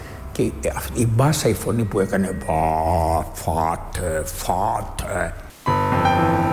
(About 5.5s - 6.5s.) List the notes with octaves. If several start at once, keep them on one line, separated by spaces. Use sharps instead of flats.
G1 B5
F2
G5
E3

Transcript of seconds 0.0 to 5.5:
και η- η μπάσα η φωνή που έκανε «Μπα, φάτε, φάτε».